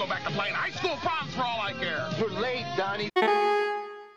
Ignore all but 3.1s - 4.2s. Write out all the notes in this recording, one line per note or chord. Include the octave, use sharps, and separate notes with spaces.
F#4
A3
G#4